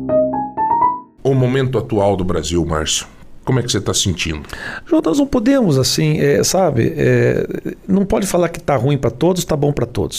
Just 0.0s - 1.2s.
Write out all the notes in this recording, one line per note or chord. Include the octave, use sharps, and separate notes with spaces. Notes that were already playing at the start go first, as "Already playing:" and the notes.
Already playing: C2
D#5
G#5
A5
A#5
B5